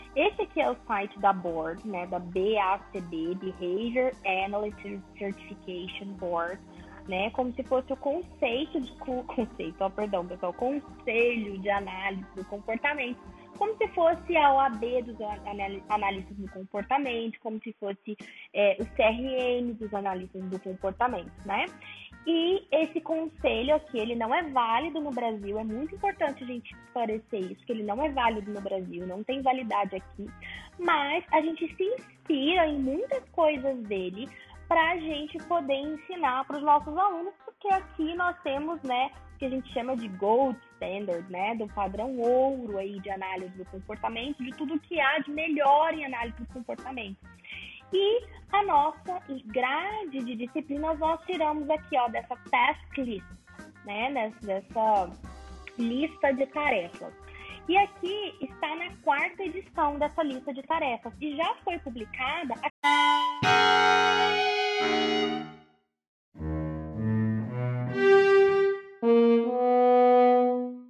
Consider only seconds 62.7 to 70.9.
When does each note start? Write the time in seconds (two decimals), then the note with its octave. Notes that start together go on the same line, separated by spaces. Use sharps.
62.84 D4 B5
63.44 F#2 G#4 F#5
64.80 D#2
66.37 D#2
66.95 A2
67.45 B2
67.92 G4
69.03 A#3
69.46 B3